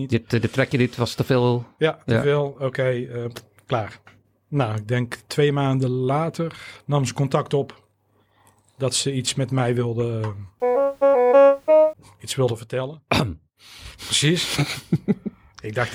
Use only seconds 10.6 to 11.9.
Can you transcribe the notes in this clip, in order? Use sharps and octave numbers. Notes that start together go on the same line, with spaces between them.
B3
C#4
C#4
B3
C#4
D#4